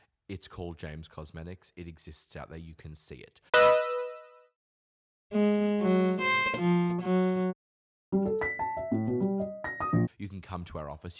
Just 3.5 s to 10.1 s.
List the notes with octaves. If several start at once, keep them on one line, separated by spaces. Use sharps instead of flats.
B4 D#5 E6
G#3
F#3
C5
F3
F#3
G3
A4
B6
A5
E5
A2
B2
G3
D#5
A#6
D#6
A#1